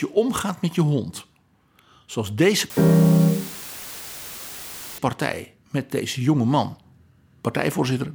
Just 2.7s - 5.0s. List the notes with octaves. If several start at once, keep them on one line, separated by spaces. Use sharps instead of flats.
E3 G3 C#4 G4 A#4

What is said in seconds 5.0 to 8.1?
partij met deze jonge man, partijvoorzitter,